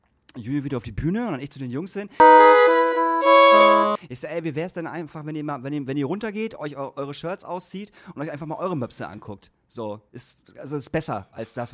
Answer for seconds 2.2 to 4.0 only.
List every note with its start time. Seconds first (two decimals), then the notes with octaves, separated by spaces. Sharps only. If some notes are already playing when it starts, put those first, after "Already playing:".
Already playing: D#4 B4
2.39 G#4
2.67 E4
2.96 E4
3.24 E4 C#5
3.52 G#3